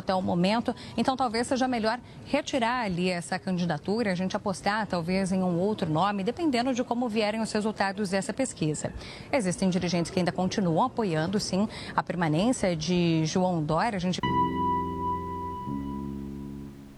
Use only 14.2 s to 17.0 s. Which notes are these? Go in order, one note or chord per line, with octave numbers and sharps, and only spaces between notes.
C2 F2 B5
C#2